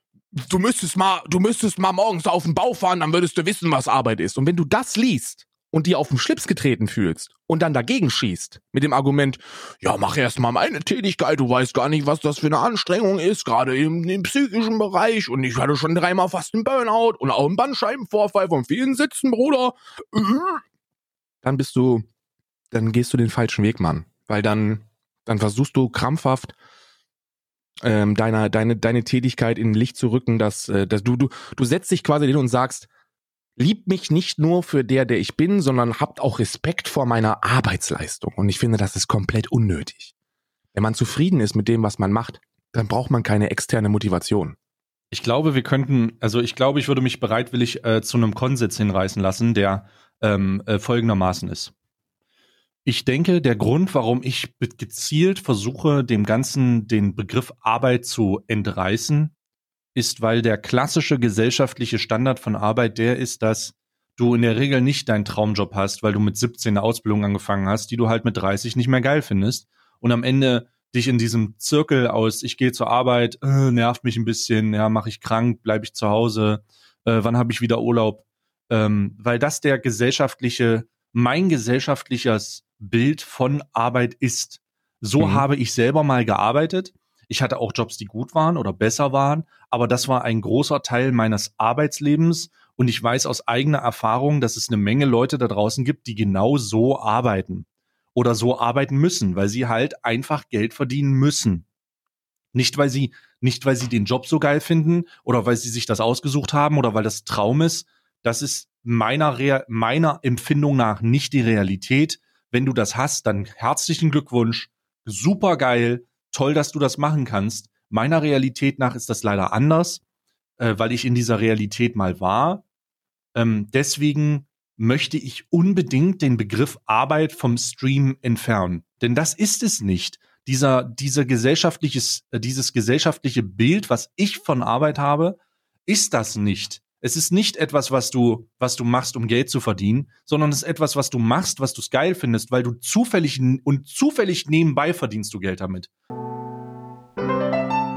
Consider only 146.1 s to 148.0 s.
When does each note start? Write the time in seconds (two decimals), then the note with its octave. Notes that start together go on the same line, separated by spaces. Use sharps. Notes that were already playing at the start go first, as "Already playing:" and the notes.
Already playing: B2 A3
147.17 G3 B4
147.21 C3
147.29 C5
147.40 D5
147.53 E5
147.70 A5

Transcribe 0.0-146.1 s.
du müsstest mal, du müsstest mal morgens auf den Bau fahren, dann würdest du wissen, was Arbeit ist. Und wenn du das liest und dir auf den Schlips getreten fühlst und dann dagegen schießt mit dem Argument, ja, mach erst mal meine Tätigkeit, du weißt gar nicht, was das für eine Anstrengung ist, gerade im, im psychischen Bereich und ich hatte schon dreimal fast einen Burnout und auch einen Bandscheibenvorfall von vielen Sitzen, Bruder. Dann bist du, dann gehst du den falschen Weg, Mann. Weil dann, dann versuchst du krampfhaft ähm, deiner, deine, deine Tätigkeit in Licht zu rücken, dass, äh, dass du, du, du setzt dich quasi hin und sagst, liebt mich nicht nur für der, der ich bin, sondern habt auch Respekt vor meiner Arbeitsleistung. Und ich finde, das ist komplett unnötig. Wenn man zufrieden ist mit dem, was man macht, dann braucht man keine externe Motivation. Ich glaube, wir könnten, also ich glaube, ich würde mich bereitwillig äh, zu einem Konsens hinreißen lassen, der ähm, äh, folgendermaßen ist. Ich denke, der Grund, warum ich gezielt versuche, dem Ganzen den Begriff Arbeit zu entreißen, ist, weil der klassische gesellschaftliche Standard von Arbeit der ist, dass du in der Regel nicht deinen Traumjob hast, weil du mit 17 eine Ausbildung angefangen hast, die du halt mit 30 nicht mehr geil findest und am Ende dich in diesem Zirkel aus, ich gehe zur Arbeit, äh, nervt mich ein bisschen, ja, mache ich krank, bleibe ich zu Hause, äh, wann habe ich wieder Urlaub, ähm, weil das der gesellschaftliche, mein gesellschaftliches Bild von Arbeit ist. So mhm. habe ich selber mal gearbeitet. Ich hatte auch Jobs, die gut waren oder besser waren, aber das war ein großer Teil meines Arbeitslebens und ich weiß aus eigener Erfahrung, dass es eine Menge Leute da draußen gibt, die genau so arbeiten oder so arbeiten müssen, weil sie halt einfach Geld verdienen müssen. Nicht weil sie nicht weil sie den Job so geil finden oder weil sie sich das ausgesucht haben oder weil das Traum ist. Das ist meiner Rea meiner Empfindung nach nicht die Realität. Wenn du das hast, dann herzlichen Glückwunsch. Super geil. Toll, dass du das machen kannst. Meiner Realität nach ist das leider anders, äh, weil ich in dieser Realität mal war. Ähm, deswegen möchte ich unbedingt den Begriff Arbeit vom Stream entfernen. Denn das ist es nicht. Dieser, dieser gesellschaftliches, äh, dieses gesellschaftliche Bild, was ich von Arbeit habe, ist das nicht. Es ist nicht etwas, was du, was du machst, um Geld zu verdienen, sondern es ist etwas, was du machst, was du geil findest, weil du zufällig und zufällig nebenbei verdienst du Geld damit.